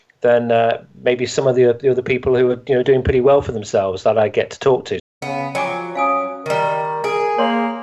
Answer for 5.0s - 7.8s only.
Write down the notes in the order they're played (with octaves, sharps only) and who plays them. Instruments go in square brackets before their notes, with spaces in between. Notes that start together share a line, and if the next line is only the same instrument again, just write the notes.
[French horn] C#3 [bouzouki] B3
[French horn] F3 [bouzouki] F#3 [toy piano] G5 G#5 D6
[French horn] C#4 [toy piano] F5 G#5 D#6
[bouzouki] D#3 G3 [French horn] A#4
[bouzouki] G#4 [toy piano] G#5
[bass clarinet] A#3 [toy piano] C#5 C6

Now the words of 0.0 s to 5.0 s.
than uh, maybe some of the, the other people who are you know doing pretty well for themselves that I get to talk to.